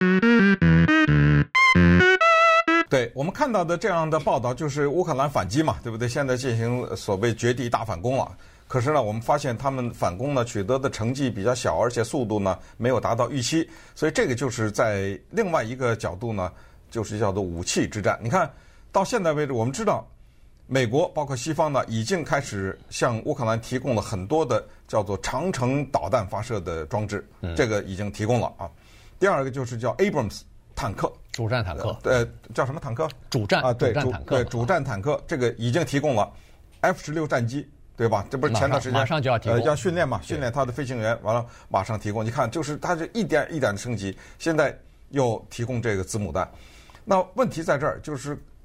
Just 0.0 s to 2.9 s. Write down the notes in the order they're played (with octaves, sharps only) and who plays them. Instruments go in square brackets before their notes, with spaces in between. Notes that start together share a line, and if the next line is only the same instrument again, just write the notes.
[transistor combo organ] F#3
A#3
G3
E2
D#4
D2
C6
F2
F#4
E5
E4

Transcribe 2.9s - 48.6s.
对，我们看到的这样的报道就是乌克兰反击嘛，对不对？现在进行所谓绝地大反攻了。可是呢，我们发现他们反攻呢取得的成绩比较小，而且速度呢没有达到预期。所以这个就是在另外一个角度呢，就是叫做武器之战。你看到现在为止，我们知道。美国包括西方呢，已经开始向乌克兰提供了很多的叫做长城导弹发射的装置，这个已经提供了啊。第二个就是叫 Abrams 坦克，主战坦克，呃，叫什么坦克？主战啊，对，主对主战坦克，这个已经提供了 F 十六战机，对吧？这不是前段时间马上就要提供，要训练嘛，训练他的飞行员，完了马上提供。你看，就是它是一点一点的升级，现在又提供这个子母弹。那问题在这儿，就是